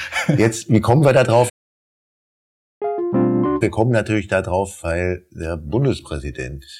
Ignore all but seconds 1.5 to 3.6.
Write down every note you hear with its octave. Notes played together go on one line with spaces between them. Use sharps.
G#4 F5
F4
B2 G3 A3 C4 D4 F4
C#2 D4 F#4 C6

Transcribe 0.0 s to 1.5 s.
Jetzt, wie kommen wir da drauf?